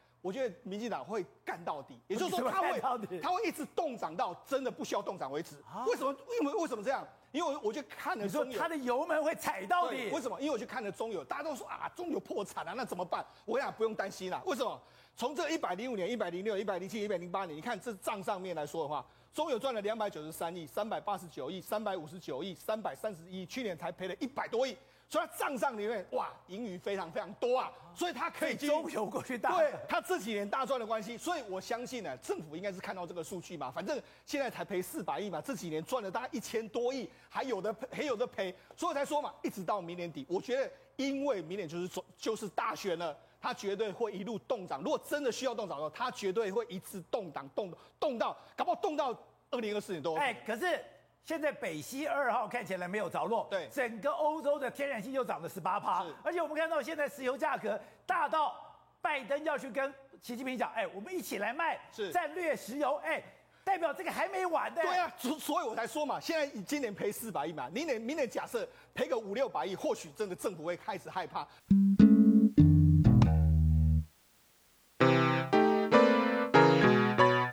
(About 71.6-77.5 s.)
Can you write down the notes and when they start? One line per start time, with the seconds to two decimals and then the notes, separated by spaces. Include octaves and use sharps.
71.71 G3
71.99 G#3 A3 C#4
72.58 F2 D#3 D4
73.04 D#1 G#1 G#2 B2
73.25 D#2
75.00 C3 E3
75.53 A3 D#4 G4
75.91 A3 A#3 C4 B4 D5
76.54 C#3 E3 G#4 A#4
76.81 B2 G#3 G#6
77.18 B2 C#5 B5 A6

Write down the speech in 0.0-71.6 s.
我觉得民进党会干到底，也就是说他会他会一直冻涨到真的不需要冻涨为止。为什么？因为为什么这样？因为我就看了中油，他的油门会踩到底。为什么？因为我去看了中油，大家都说啊，中油破产了，那怎么办？我跟你讲，不用担心啦。为什么？从这一百零五年、一百零六、一百零七、一百零八年，你看这账上面来说的话，中油赚了两百九十三亿、三百八十九亿、三百五十九亿、三百三十亿，去年才赔了一百多亿。所以他账上里面哇，盈余非常非常多啊，所以他可以周游过去大对他这几年大赚的关系，所以我相信呢，政府应该是看到这个数据嘛，反正现在才赔四百亿嘛，这几年赚了大概一千多亿，还有的赔，还有的赔，所以我才说嘛，一直到明年底，我觉得因为明年就是说就是大选了，他绝对会一路动涨，如果真的需要动涨的话，他绝对会一次动涨动动到，搞不好动到二零二四年都哎，可是。现在北溪二号看起来没有着落，对，整个欧洲的天然气又涨了十八趴，而且我们看到现在石油价格大到拜登要去跟习近平讲，哎，我们一起来卖战略石油，哎。代表这个还没完的。对啊，所所以我才说嘛，现在今年赔四百亿嘛，明年明年假设赔个五六百亿，或许真的政府会开始害怕。